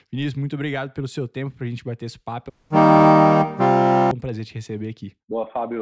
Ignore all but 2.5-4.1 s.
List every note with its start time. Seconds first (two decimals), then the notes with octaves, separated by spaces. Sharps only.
2.72 D#3 G3 A#3 D#4
3.59 C3 G3 C4 F4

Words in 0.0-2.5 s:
Vinícius, muito obrigado pelo seu tempo para a gente bater esse papo.